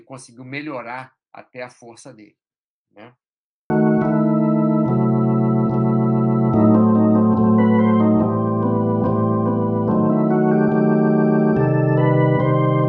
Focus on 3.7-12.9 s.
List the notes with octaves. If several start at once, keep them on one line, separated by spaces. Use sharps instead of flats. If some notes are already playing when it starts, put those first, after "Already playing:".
Already playing: D#3 A3 F#4
D#3 A3 E4
C3 F#3 A3
C3 F#3 A3
A2 F#3 A3 D#4
C4
D#4
C4
A2 F#3 A3 C4
B4
C5
D#4
A2 E3 G3 C4
B3
A2 E3 G3 C4
B3
D#3 F#3 A3 C4
E4
F#4
G4
D#3 F#3 A3
C3 D#3 G3 A4
B4
C3 D#3 G3 C5